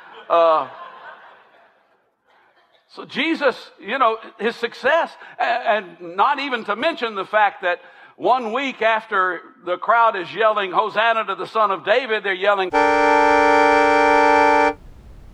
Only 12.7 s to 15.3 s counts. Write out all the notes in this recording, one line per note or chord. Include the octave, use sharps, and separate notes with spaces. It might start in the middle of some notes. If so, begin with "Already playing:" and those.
D4 A4 A#4 G5